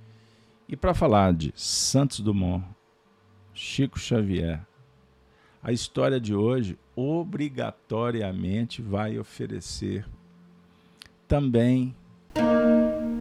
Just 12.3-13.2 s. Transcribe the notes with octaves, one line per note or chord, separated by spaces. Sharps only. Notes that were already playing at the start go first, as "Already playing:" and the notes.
A#3 D#4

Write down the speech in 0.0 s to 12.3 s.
E para falar de Santos Dumont, Chico Xavier. A história de hoje obrigatoriamente vai oferecer também